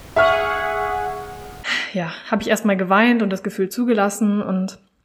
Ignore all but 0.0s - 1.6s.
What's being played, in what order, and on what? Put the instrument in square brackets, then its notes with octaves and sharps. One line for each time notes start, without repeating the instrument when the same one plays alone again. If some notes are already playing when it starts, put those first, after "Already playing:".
[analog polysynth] G#4 F#5 [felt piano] E5 C#6 F6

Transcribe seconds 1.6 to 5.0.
ja, habe ich erstmal geweint und das Gefühl zugelassen und